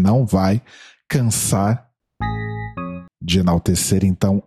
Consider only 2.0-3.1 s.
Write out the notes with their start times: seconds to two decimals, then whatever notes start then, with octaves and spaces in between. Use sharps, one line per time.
2.20 A1 G#4 A#6 B6
2.77 F2 C#5 D#6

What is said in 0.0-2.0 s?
não vai cansar